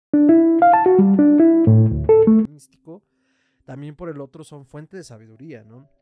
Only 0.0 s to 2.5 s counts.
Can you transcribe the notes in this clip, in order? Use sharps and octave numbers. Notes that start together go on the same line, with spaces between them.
D4
E4
F5
A5
F#4
G3
D4
E4
A2
D2
A4
A3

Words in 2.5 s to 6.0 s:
místico, también por el otro son fuente de sabiduría, ¿no?